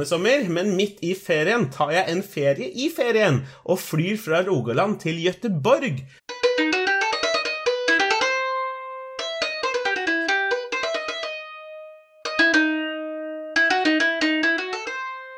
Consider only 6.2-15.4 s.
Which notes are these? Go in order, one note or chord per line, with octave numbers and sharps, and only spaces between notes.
B4
B4
D#4
F#4
G4
A4
D#5
E5
D#5
D#5
B4
E4
G4
A4
C5
E5
D#5
C5
B4
G4
F#4
E4
G4
B4
C5
E5
D#5
E5
D#5
D#5
E4
D#4
E4
F#4
D#4
E4
D#4
E4
F#4
A4
C5